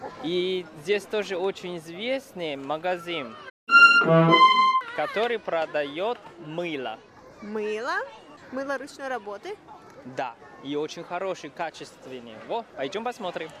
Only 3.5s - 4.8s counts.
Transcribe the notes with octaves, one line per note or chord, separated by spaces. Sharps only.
F6
E3
C6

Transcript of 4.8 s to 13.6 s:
который продает мыло. Мыло, мыло ручной работы. Да. И очень хороший, качественный. Во, пойдем посмотрим.